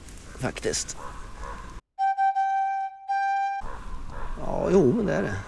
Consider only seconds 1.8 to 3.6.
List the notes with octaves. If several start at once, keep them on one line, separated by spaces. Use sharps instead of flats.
G5
G5
G5
G5